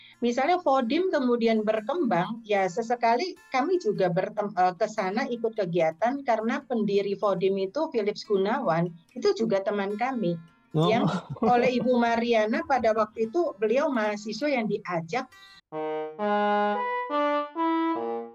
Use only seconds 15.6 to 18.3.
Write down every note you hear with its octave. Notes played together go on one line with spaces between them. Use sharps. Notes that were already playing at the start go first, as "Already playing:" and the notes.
D#3
G#3
B4
D4
E4
A#2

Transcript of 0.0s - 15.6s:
Misalnya Fodim kemudian berkembang, ya sesekali kami juga eh, ke sana ikut kegiatan karena pendiri Fodim itu Philips Gunawan itu juga teman kami Oh. yang oleh Ibu Mariana pada waktu itu beliau mahasiswa yang diajak